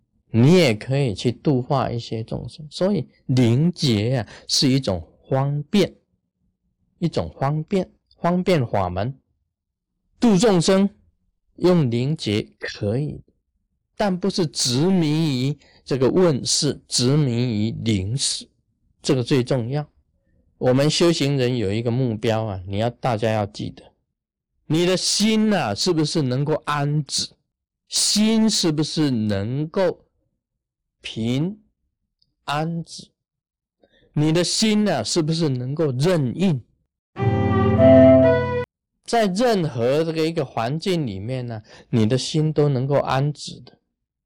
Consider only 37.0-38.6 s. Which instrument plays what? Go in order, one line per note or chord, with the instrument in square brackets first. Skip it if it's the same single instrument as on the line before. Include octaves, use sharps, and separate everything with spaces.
[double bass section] F#2 A2 C3 [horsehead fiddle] G4
[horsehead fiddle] C4 [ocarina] E5
[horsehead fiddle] B4